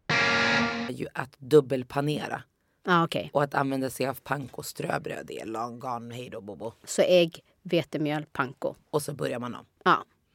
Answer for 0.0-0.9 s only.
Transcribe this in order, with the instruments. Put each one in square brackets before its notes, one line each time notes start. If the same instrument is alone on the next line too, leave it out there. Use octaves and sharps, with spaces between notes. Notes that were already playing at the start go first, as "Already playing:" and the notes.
[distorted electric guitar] A#3 C#4